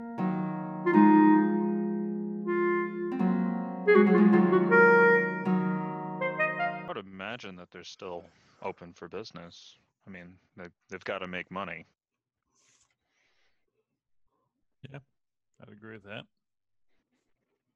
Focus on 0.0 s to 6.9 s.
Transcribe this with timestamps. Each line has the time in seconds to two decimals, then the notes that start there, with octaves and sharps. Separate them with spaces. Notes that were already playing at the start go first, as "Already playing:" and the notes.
Already playing: A#3
0.18 D#3 F#3
0.86 F4
0.93 F3 G#3 D#4
2.45 F4
3.12 C4
3.19 F#3 A#3
3.88 G#4
3.95 G#3 F#4
4.07 F#3
4.14 F4
4.18 F3 G#3
4.32 D#3 F#3 F4
4.52 F#4
4.71 A#4
5.45 D#3 F#3
6.21 C5
6.39 D#5
6.59 F5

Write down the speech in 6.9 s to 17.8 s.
would imagine that they're still open for business. I mean, they they've got to make money. Yeah, I'd agree with that.